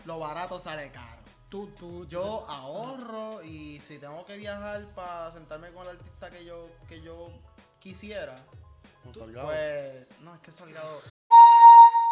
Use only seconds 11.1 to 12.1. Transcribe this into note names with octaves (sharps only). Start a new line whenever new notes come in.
A#5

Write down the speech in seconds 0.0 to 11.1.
Lo barato sale caro. Tú, tú. Yo ahorro y si tengo que viajar para sentarme con el artista que yo, que yo quisiera, Un salgado. pues, no, es que Salgado.